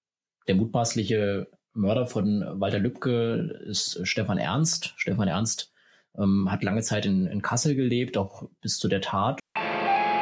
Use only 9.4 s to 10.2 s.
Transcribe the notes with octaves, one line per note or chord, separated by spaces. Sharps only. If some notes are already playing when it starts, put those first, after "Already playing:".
A2 F3 G#3 A5
G5
G#5